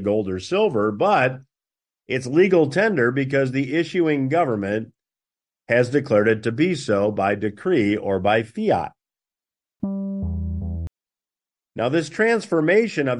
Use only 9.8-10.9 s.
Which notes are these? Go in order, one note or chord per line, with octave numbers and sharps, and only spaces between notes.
G3
E2
E2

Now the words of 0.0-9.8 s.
gold or silver, but it's legal tender because the issuing government has declared it to be so by decree or by fiat.